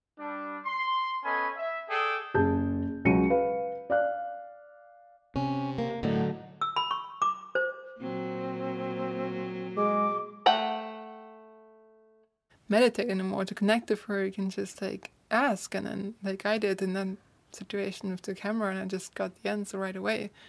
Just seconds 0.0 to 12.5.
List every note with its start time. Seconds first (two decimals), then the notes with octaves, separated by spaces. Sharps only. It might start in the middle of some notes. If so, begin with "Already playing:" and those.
0.19 G3 D4
0.65 C6
1.24 B3 C#4 A4 D#5 G#5 B5
1.56 E5
1.88 G#4 A4 D5 G5 D#6
2.34 F#1 G#4 A5 G6
3.05 C#2 F#3 C#7 D#7
3.30 B4 F5
3.90 D5 F5 F#6
5.36 C3 C#4
5.78 A#3
6.03 A2 D3 F#3 D#4
6.61 E6
6.76 B5
6.91 C#6
7.22 D6
7.55 C5
8.00 A#2 F#3 C4
9.77 G#3 D6
10.46 A3 F#5 G5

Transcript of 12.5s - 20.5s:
meditate anymore. To connect with her you can just like ask and then like i did in that situation with the camera and i just got the answer right away.